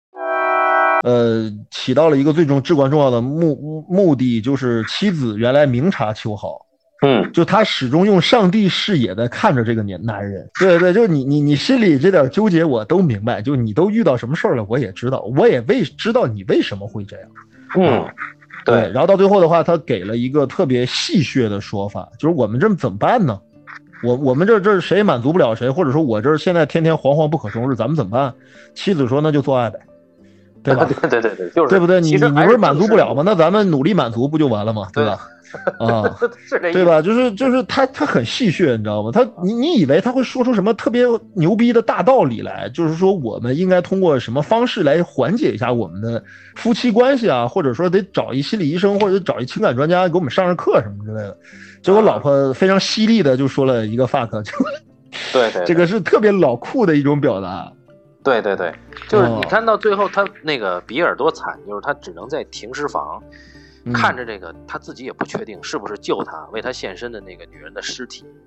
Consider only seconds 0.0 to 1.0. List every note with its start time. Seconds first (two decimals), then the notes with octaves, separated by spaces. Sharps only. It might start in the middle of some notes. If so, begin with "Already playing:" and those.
0.16 D#4 F#4 B4 E5 G5